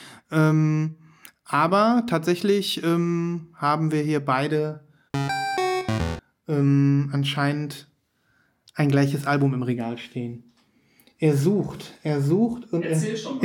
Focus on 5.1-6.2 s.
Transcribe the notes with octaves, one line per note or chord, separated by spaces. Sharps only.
C#3
G5
F#4
A2
E2